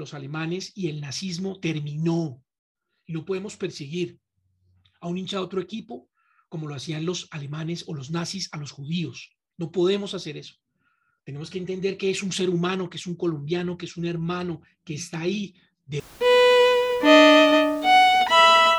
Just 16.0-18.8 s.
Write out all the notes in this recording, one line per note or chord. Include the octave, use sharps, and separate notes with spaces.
B4
D4 D#5
F#5
E5 B5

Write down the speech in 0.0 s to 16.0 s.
los alemanes y el nazismo terminó y no podemos perseguir a un hincha de otro equipo como lo hacían los alemanes o los nazis a los judíos. No podemos hacer eso. Tenemos que entender que es un ser humano, que es un colombiano, que es un hermano, que está ahí de